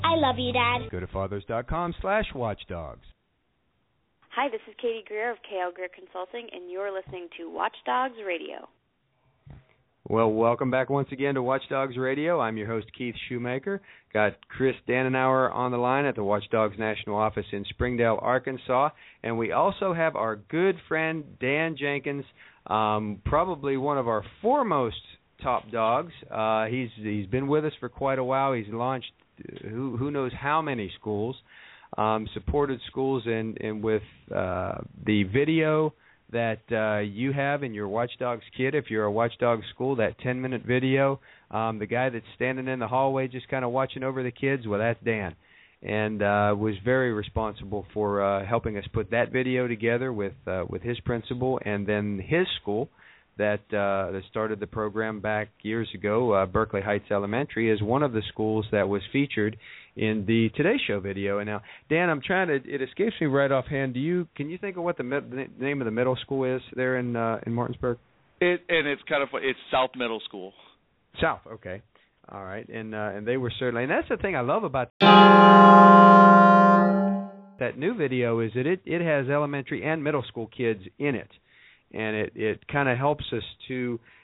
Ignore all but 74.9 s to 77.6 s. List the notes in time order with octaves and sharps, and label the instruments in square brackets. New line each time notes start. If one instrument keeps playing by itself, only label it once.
[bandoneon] F3 F4 [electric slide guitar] G3 G#4